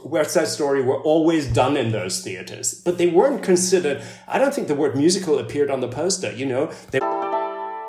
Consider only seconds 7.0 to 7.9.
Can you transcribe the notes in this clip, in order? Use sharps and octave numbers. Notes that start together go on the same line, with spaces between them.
G3 E4 A4
A4
D5 G5
E5 A5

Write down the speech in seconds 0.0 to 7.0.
West Side Story were always done in those theaters, but they weren't considered. I don't think the word musical appeared on the poster. You know, they